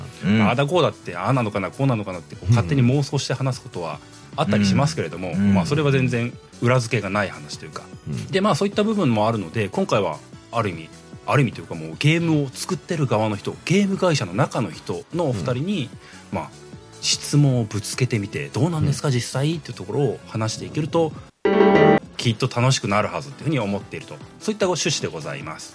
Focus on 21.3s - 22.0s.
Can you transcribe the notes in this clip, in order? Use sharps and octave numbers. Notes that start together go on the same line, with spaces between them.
G3
A3
G3
A3
D#3 G3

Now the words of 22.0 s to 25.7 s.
きっと楽しくなるはずっていうふうに思っていると。そういったご趣旨でございます。